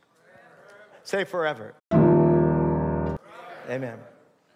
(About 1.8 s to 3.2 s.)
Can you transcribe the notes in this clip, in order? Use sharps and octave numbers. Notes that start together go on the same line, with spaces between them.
D#1 D#2 F3 E5